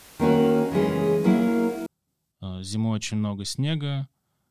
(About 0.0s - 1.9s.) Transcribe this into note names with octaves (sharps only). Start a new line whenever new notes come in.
D#3 A#3 C#4 F#4
C#3 E3 G#3 C#4
F#3 A#3 E4 A#4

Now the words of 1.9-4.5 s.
Э, зимой очень много снега,